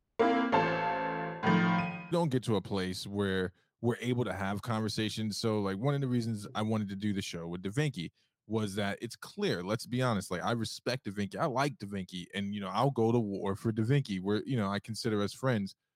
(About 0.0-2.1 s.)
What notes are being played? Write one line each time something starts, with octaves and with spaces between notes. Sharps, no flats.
A#3 C4 E4
A1 F4 A4 C5 A5
A2 D#3 F3
D#7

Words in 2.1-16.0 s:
don't get to a place where we're able to have conversations. So, like one of the reasons I wanted to do the show with DaVinci was that it's clear. Let's be honest. Like I respect DaVinci. I like DaVinci, and you know, I'll go to war for DaVinci. Where you know, I consider us friends